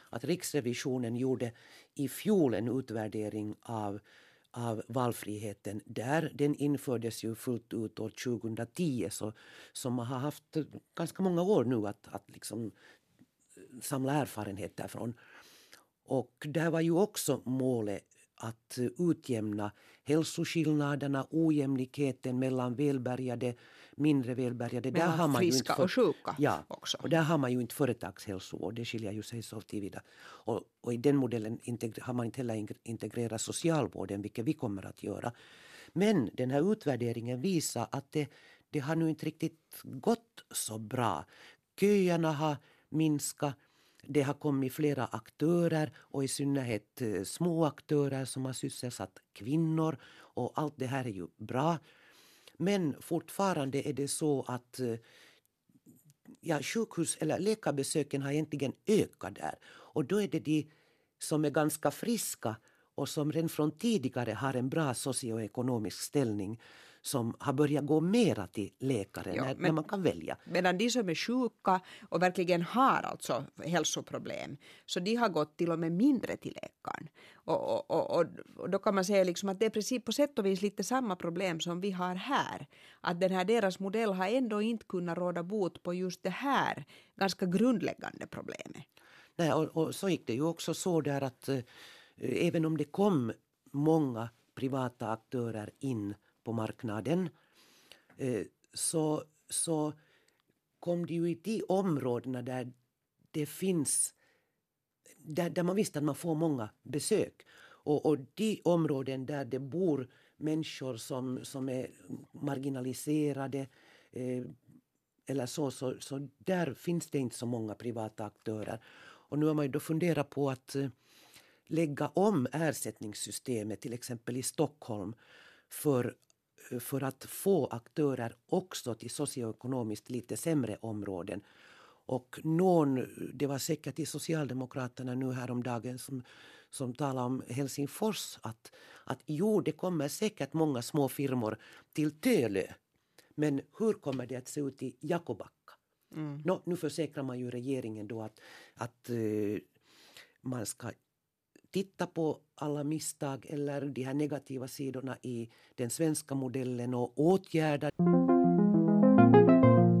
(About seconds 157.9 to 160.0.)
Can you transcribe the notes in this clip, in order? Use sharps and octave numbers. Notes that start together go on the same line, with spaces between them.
F3
F4
C4
C4 F4
F3
G#3
E3
G#3
C4
A#2 F4
F3 G#4
C4 E5
A#2 C5
F3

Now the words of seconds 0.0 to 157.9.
Att Riksrevisionen gjorde i fjol en utvärdering av av valfriheten där. Den infördes ju fullt ut år 2010 så, så man har haft ganska många år nu att, att liksom samla erfarenheter från. Och där var ju också målet att utjämna hälsoskillnaderna, ojämlikheten mellan välbärgade, mindre välbärgade. Mellan där har man friska ju inte för, och sjuka ja, också. Och där har man ju inte företagshälsovård, det skiljer ju sig så tillvida. Och, och i den modellen har man inte heller integrerat socialvården, vilket vi kommer att göra. Men den här utvärderingen visar att det, det har nu inte riktigt gått så bra. Köerna har minskat det har kommit flera aktörer och i synnerhet eh, små aktörer som har sysselsatt kvinnor och allt det här är ju bra. Men fortfarande är det så att eh, ja, sjukhus eller läkarbesöken har egentligen ökat där. Och då är det de som är ganska friska och som redan från tidigare har en bra socioekonomisk ställning som har börjat gå mera till läkare ja, när, men, när, man kan välja. Medan de som är sjuka och verkligen har alltså hälsoproblem, så de har gått till och med mindre till läkaren. Och, och, och, och då kan man säga liksom att det är precis på sätt och vis lite samma problem som vi har här. Att den här deras modell har ändå inte kunnat råda bot på just det här ganska grundläggande problemet. Nej, och, och så gick det ju också så där att eh, Eh, även om det kom många privata aktörer in på marknaden eh, så, så kom det ju i de områdena där det finns där, där man visste att man får många besök. Och, och de områden där det bor människor som, som är marginaliserade eh, eller så, så, så där finns det inte så många privata aktörer. Och nu har man ju då funderat på att eh, lägga om ersättningssystemet till exempel i Stockholm för för att få aktörer också till socioekonomiskt lite sämre områden. Och någon, det var säkert i Socialdemokraterna nu häromdagen som, som talade om Helsingfors att, att jo, det kommer säkert många små firmor till Tölö. Men hur kommer det att se ut i Jakobacka? Mm. Nå, nu försäkrar man ju regeringen då att, att uh, man ska titta på alla misstag eller de här negativa sidorna i den svenska modellen och åtgärda